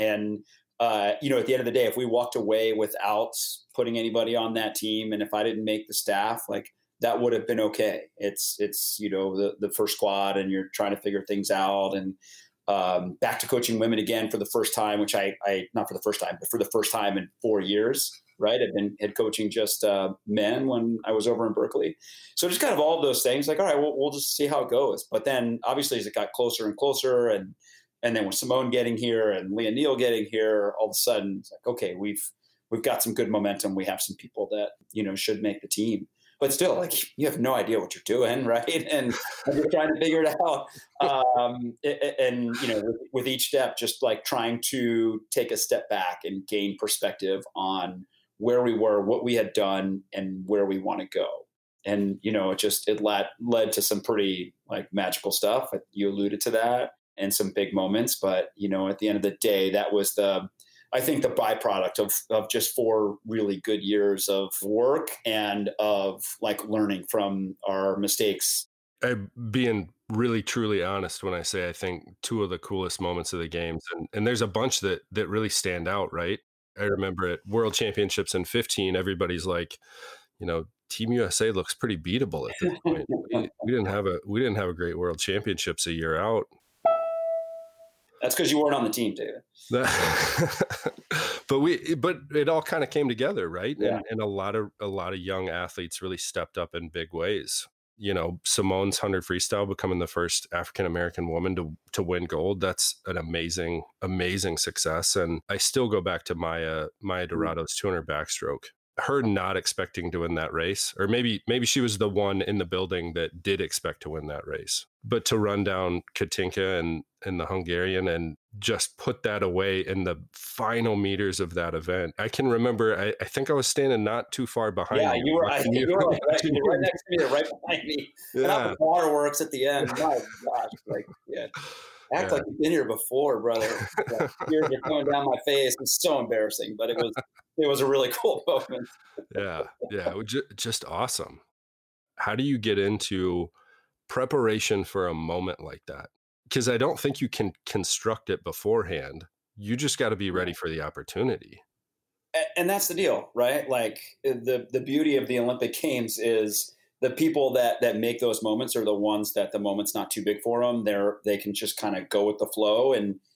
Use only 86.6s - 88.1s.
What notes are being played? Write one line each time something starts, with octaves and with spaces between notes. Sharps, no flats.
E5